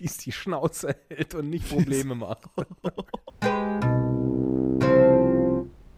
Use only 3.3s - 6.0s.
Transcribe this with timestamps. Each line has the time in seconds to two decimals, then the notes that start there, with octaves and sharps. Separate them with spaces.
3.42 G#3 G4 B4
3.82 C2 B2
4.81 C#3 F3 C4